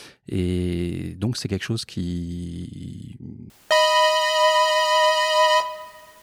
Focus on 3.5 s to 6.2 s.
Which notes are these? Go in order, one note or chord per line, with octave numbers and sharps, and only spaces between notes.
D#5 B5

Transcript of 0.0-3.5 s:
Et donc, c'est quelque chose qui